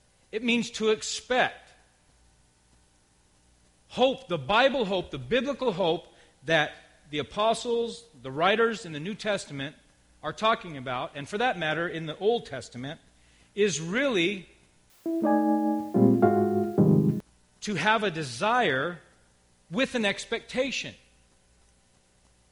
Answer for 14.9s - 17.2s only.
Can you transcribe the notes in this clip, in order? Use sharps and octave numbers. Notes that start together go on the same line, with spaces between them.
E4
A3 D#4 D5 G#5
A#2 G3 G#3 C4 F4
G#2 G#3 F4 F#4 F5
G#2 C3 D#3 F3 G3 G#3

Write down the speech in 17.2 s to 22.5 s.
to have a desire with an expectation.